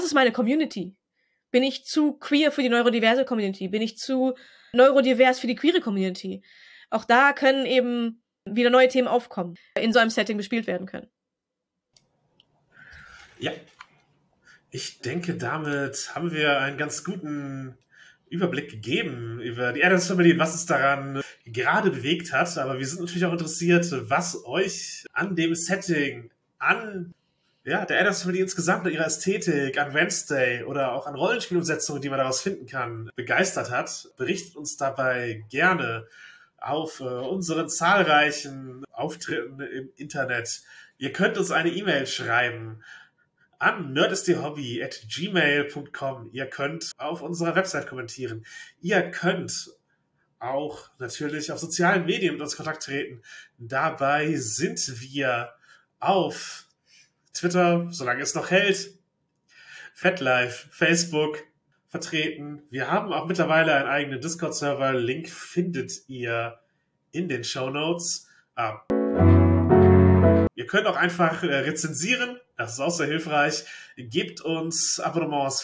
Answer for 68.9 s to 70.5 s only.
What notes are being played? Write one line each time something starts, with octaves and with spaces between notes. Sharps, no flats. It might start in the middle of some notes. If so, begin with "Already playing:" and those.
Already playing: A3 C#4 F#4 B4
F#2 E3 B3 E4 B4 E5
F#2 C#3 F#3 A3 F#4
A3 E4 B4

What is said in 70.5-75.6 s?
ihr könnt auch einfach äh, rezensieren. Das ist auch sehr hilfreich. Gebt uns Abonnements,